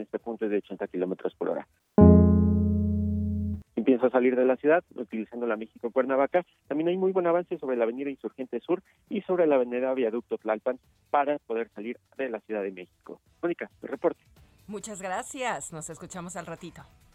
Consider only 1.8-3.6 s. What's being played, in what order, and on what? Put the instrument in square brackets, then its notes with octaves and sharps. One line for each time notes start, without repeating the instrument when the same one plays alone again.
[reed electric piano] F2 G#3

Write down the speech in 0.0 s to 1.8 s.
este punto es de 80 kilómetros por hora.